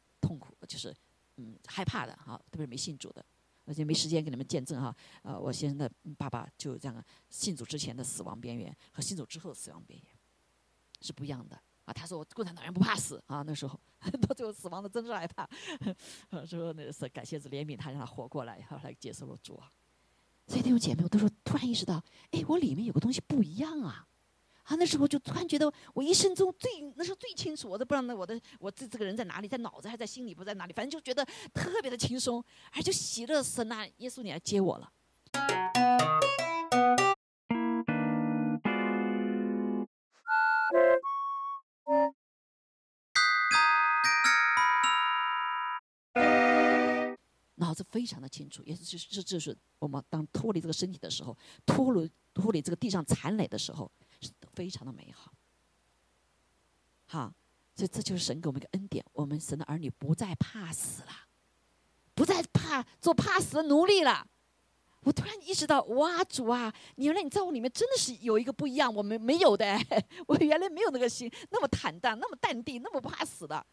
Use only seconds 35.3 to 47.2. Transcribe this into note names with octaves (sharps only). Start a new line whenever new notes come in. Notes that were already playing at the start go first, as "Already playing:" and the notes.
C#4
F#3
B3
D#3
C#5
E4
B3
G4
A#3 E4
D#3 A#3 D4 B4
G#3 B3 F4 F#4 C5 D5
A5 F6 F#6
F4 C5 C#5 E5
C#6
C#4 D5 A#5
D#6 F#6 G6 B6 C7
A#5 D#6 G6 G#6 D#7
G6 A#6 D7
E6 F6 G#6 A#6 C#7
B5
E6 F7
B3 D#4 G4 D#5 F5